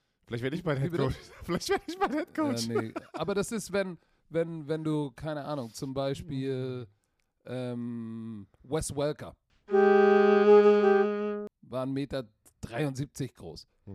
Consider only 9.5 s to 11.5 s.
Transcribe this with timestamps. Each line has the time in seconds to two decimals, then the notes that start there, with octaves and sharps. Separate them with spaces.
9.72 G#3 G4
10.46 G#4
10.64 G#4
10.82 G4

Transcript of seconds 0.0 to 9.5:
Vielleicht werde ich mein Wie Head bitte? Coach. Vielleicht werde ich mein Head Coach. Ja, nee. Aber das ist, wenn, wenn, wenn du, keine Ahnung, zum Beispiel ähm, Wes Welker